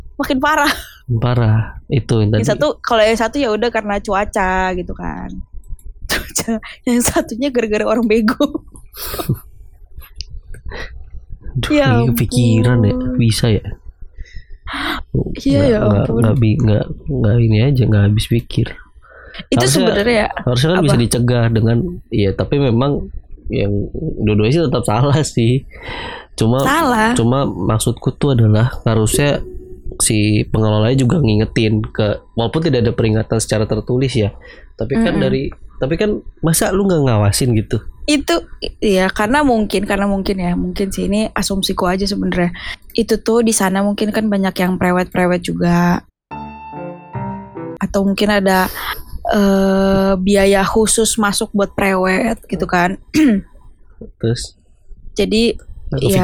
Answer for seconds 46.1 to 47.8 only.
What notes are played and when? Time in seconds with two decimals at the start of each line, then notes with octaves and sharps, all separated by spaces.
46.31 D2 A5
46.73 D3 F3
47.13 C2 A#5
47.55 C3 E3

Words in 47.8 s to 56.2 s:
atau mungkin ada eh biaya khusus masuk buat prewed gitu kan. Terus Jadi ya,